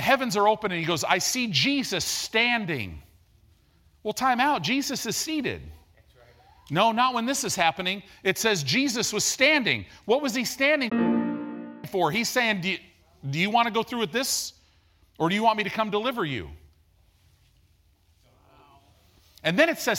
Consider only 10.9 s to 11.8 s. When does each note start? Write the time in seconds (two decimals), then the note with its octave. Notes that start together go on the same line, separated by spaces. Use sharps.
10.91 A#3
10.98 F3
11.05 D4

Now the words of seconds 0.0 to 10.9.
heavens are open, and he goes, I see Jesus standing. Well, time out. Jesus is seated. No, not when this is happening. It says Jesus was standing. What was he standing